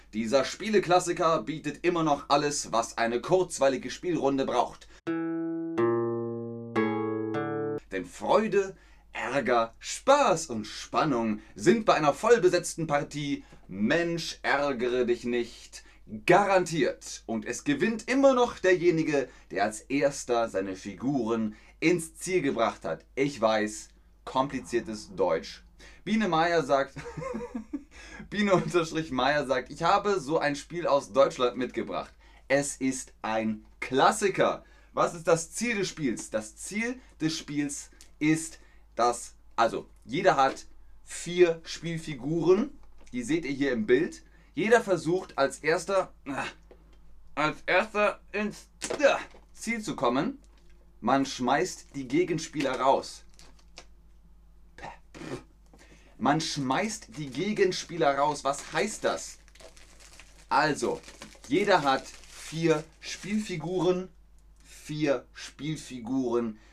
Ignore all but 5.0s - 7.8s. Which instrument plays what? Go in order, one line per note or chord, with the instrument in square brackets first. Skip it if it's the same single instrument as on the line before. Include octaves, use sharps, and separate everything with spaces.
[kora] E3
A#2
A2 G#4 C#5
D3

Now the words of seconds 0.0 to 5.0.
Dieser Spieleklassiker bietet immer noch alles, was eine kurzweilige Spielrunde braucht.